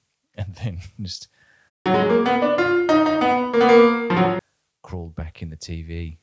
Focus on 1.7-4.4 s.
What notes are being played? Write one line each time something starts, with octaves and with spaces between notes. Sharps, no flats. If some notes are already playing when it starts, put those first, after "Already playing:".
F#3
G#3
A#3
B3
D4
F4
D#4
D#4
B3
A#3
B3
A#3
F3
F#3